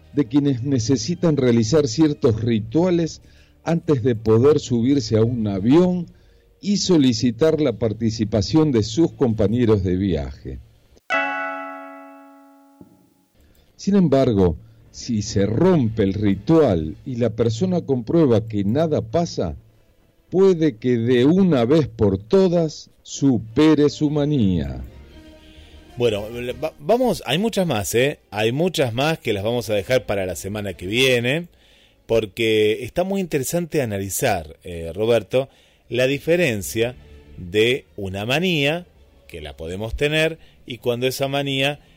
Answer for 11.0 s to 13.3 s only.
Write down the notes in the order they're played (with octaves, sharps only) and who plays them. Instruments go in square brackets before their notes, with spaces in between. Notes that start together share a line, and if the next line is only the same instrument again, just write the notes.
[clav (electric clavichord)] C#4 E5 F#5